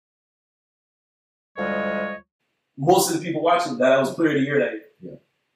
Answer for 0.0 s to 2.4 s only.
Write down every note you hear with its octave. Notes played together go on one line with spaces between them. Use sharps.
D2 F3 G3 G#3 C#5 D#5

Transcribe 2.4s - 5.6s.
most of the people watching that I was player of the year that year. Yeah.